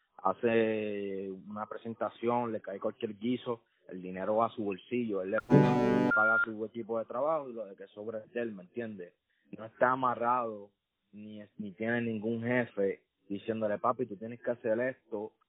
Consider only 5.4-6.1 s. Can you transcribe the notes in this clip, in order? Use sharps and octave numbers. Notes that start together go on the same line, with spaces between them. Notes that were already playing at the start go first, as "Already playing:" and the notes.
B2 D3 G3 B3 F#4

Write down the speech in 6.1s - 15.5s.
paga a su equipo de trabajo y lo de que sobra es él, ¿me entiendes? No está amarrado, ni, ni tiene ningún jefe diciéndole, papi, tú tienes que hacer esto,